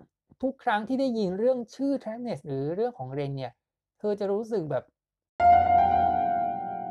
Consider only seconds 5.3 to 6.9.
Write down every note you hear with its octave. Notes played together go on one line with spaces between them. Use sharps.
F5
F#5
F5
G5
F#5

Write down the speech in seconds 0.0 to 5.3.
ทุกครั้งที่ได้ยินเรื่องชื่อ t r a v n e s หรือเรื่องของเรนเนี่ย เธอจะรู้สึกแบบ